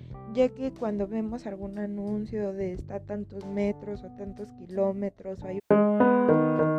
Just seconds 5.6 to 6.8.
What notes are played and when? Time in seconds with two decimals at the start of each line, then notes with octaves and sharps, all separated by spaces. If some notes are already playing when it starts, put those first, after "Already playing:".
5.70 G#3
6.00 B3
6.29 D#3
6.59 D#3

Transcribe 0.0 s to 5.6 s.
ya que cuando vemos algún anuncio de está tantos metros o tantos kilómetros o hay